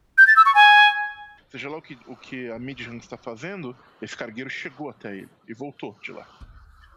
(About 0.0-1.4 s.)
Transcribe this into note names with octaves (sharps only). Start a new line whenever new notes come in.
G6
A6
E6
C#6
G#5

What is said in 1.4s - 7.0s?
Seja lá o que, o que a Midjan está fazendo, esse cargueiro chegou até a ilha e voltou de lá.